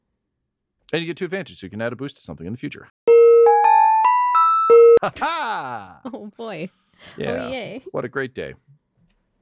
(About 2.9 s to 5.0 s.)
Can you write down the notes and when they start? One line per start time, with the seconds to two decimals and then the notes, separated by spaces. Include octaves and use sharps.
3.08 A#4
3.46 G#5
3.64 A5
4.05 B5
4.35 E6
4.70 A#4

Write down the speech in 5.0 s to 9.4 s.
Ha ha! Oh boy. Yeah. yay. What a great day.